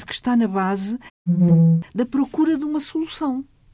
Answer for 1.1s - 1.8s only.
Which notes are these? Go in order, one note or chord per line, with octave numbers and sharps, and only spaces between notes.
F3
F3
E3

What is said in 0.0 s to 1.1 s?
que está na base